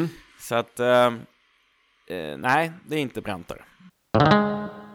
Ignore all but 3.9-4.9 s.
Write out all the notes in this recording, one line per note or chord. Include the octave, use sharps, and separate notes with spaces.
A2
D3
D#3
G#3